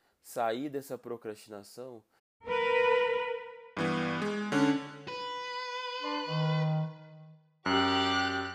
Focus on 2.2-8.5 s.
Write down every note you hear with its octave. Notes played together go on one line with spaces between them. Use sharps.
A#4 B4
G2 E3 B3
G#3
D3 C#4 D4
B4
D4 C6
D#3
F#2 G4 F#6